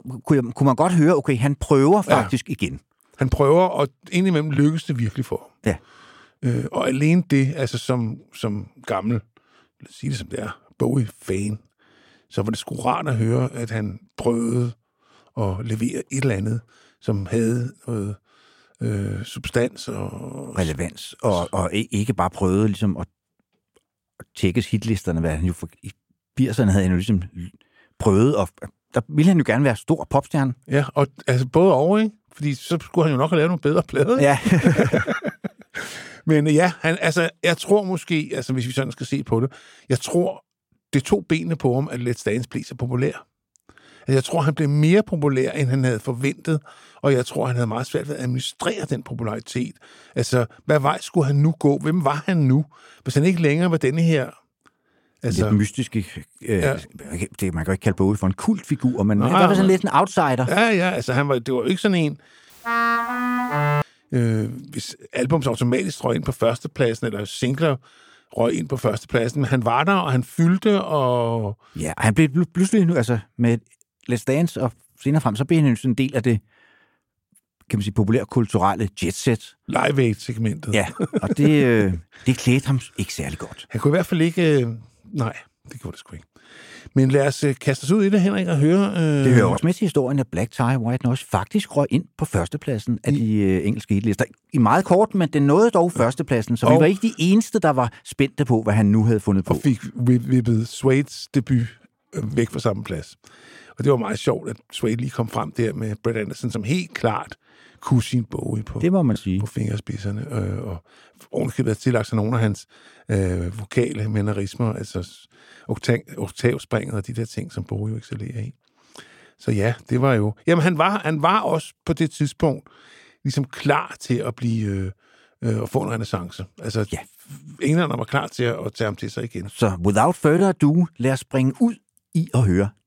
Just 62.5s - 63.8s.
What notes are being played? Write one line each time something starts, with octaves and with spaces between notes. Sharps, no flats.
A#3
B3
D3 D4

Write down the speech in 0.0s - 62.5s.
kunne, jeg, kunne man godt høre, okay, han prøver faktisk ja. igen. Han prøver, og indimellem lykkes det virkelig for ham. Ja. Øh, og alene det, altså som, som gammel, lad os sige det som det er, Bowie-fan, så var det sgu rart at høre, at han prøvede at levere et eller andet, som havde noget øh, substans og... relevans, og, og ikke bare prøvede ligesom at, at tjekke hitlisterne, hvad han jo for, i 80'erne havde han jo ligesom prøvet, og der ville han jo gerne være stor popstjerne. Ja, og altså både over, ikke? Fordi så skulle han jo nok have lavet nogle bedre plader. Ja, Men ja, han, altså, jeg tror måske, altså hvis vi sådan skal se på det, jeg tror, det tog benene på ham, at Let's Dance blev så populær. Altså, jeg tror, han blev mere populær, end han havde forventet, og jeg tror, han havde meget svært ved at administrere den popularitet. Altså, hvad vej skulle han nu gå? Hvem var han nu? Hvis han ikke længere var denne her... altså, lidt mystiske, øh, Ja. det, man kan jo ikke kalde Bowie for en kultfigur, men Nej, det var sådan lidt en outsider. Ja, ja, altså han var, det var jo ikke sådan en,